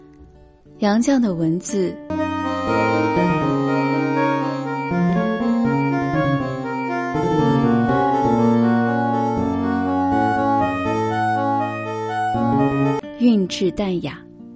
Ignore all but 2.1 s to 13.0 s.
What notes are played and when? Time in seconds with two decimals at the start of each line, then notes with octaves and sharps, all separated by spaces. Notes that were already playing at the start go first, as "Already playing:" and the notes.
Already playing: F#2 D#4
2.19 D#5
2.43 C4
2.67 A2 A#4
2.92 D#4
3.16 F3 D#5
3.30 D#3
3.41 C#3 C4
3.67 A#4
3.91 D#4
4.16 C#5
4.41 C4
4.65 A#4
4.91 F3 F4
5.09 F#3
5.15 A3 C#5
5.40 A#3 C4
5.64 C#3 A#4
5.90 F4
6.02 C#3
6.13 D#3 C#5
6.24 C#3
6.39 C3 C4
6.64 A#4
6.88 F4
7.14 D#3 A4
7.23 F3
7.31 D#3
7.38 C#3 A#3
7.51 C3
7.63 A#2 F#4
7.88 C3 C#4
8.13 A4
8.25 A#2
8.37 A#3
8.62 F#4
8.87 C#4
9.12 A4
9.37 F#2 A#3
9.62 F#4
9.86 C#4
10.11 A2 F#5
10.36 A2 C#4
10.60 F#2 D#5
10.85 A2 A4
11.11 F#5
11.35 C#4
11.60 D#5
11.85 A4
12.09 F#5
12.34 A#2 C#4
12.52 C#3
12.58 D#5
12.71 C#3
12.84 A4